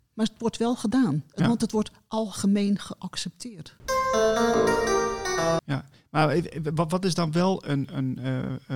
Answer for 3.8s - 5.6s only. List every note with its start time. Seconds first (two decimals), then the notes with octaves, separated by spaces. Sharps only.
3.89 C5
4.14 A3
4.36 A#3
4.54 A1
4.67 A#4
4.87 G4
5.25 F#4
5.38 E3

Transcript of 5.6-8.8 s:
Ja, maar wat, is dan wel een, een, eh,